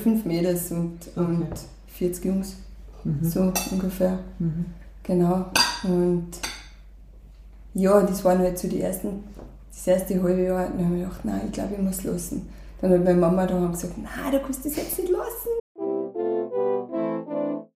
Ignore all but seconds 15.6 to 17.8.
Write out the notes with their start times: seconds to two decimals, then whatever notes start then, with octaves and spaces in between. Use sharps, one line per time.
15.78 B2 G3 C4 E4 G4
16.15 B2 A3 C4 F4 A4
16.52 B2 G3 B3 G4 B4
16.90 E3 A3 C4 E4
17.27 E3 A3 C4 D4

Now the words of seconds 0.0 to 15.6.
fünf Mädels und, und Okay. 40 Jungs, Mhm. so ungefähr. Mhm. Genau. Und ja, das waren halt so die ersten, das erste halbe Jahr. Dann habe ich gedacht, nein, ich glaube, ich muss lassen. Dann hat meine Mama da gesagt, nein, du kannst das jetzt nicht lassen.